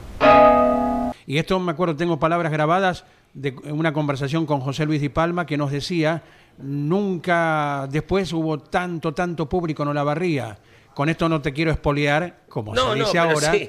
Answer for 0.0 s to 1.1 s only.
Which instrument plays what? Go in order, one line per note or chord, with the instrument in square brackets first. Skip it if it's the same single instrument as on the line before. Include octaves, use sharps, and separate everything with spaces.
[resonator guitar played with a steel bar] C#3 G#3 B3 C#4 D#5 E5